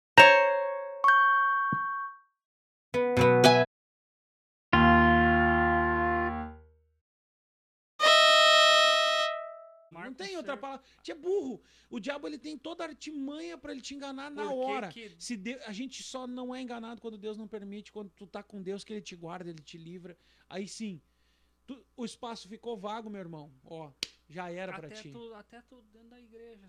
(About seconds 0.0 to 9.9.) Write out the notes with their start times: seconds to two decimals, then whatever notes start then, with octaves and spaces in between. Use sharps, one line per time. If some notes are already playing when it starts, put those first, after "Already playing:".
0.18 C5 C#5 A#5
1.04 C#6 G6
2.94 B3
3.17 B2 F#3 B3
3.44 B4 E5 G#5
4.73 D#2 F4
8.00 D#5 E5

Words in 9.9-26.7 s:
marca Não tem outra palavra. A gente é burro. O diabo ele tem toda a artimanha pra ele te enganar na Por hora. que- Se Deus, a gente só não é enganado quando Deus não permite, quando tu tá com Deus que ele te guarda, ele te livra. Aí sim. tu- o espaço ficou vago, meu irmão. Ó, já era pra Até ti. tu, até tu dentro da igreja.